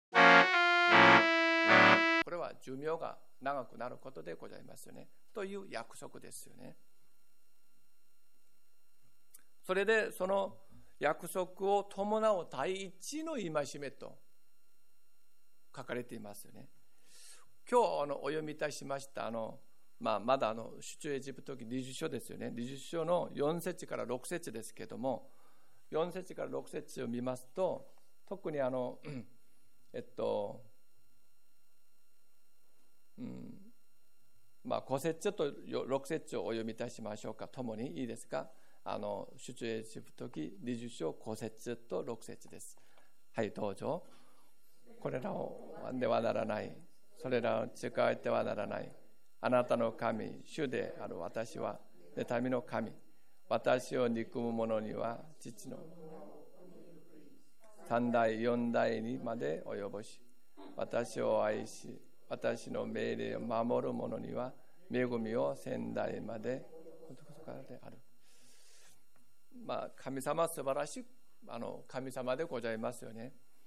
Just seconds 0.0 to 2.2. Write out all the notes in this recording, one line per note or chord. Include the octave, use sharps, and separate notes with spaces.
F3 A#3 C#4 F#4
F4
A2 F3 A#3 C#4 E4
A2 F#3 B3 D4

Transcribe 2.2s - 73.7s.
これは寿命が長くなることでございますよね。という約束ですよね。それでその約束を伴う第一の戒めと書かれていますよね。今日あのお読みいたしましたあの、まあ、まだあの出エジプト記20章ですよね。20章の4節から6節ですけども 4節から6節を見ますと 特にあのえっとうん まあ5節と6節をお読みいたしましょうか。ともにいいですか？あの出エジプト記20章5節と6節です。はいどうぞ。これらをではならない。それらを使えてはならない。あなたの神、主である私は、妬みの神。私を憎む者には、父の三代、四代にまで及ぼし、私を愛し、私の命令を守る者には、恵みを仙台までからである。まあ、神様素晴らしいあの神様でございますよね。